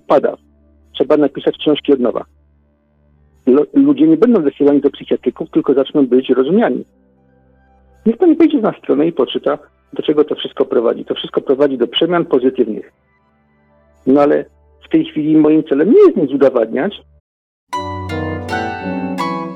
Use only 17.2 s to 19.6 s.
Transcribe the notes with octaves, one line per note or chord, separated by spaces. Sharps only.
F#2 D4 F#4 B5
D3 D#3 F3 B3 F4
A2 G4 A4 F#5
G2 F#3 C4 C#4
E3 G#5 B5 C#6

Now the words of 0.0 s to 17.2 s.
pada. Trzeba napisać książki od nowa. Ludzie nie będą wysyłani do psychiatryków, tylko zaczną być rozumiani. Niech pani wejdzie na stronę i poczyta, do czego to wszystko prowadzi. To wszystko prowadzi do przemian pozytywnych. No ale w tej chwili moim celem nie jest nic udowadniać.